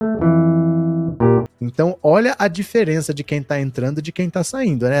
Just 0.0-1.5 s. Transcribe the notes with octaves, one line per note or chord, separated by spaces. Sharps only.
A3
F2 E3
A#2 G4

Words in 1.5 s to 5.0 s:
Então, olha a diferença de quem tá entrando e de quem tá saindo, né?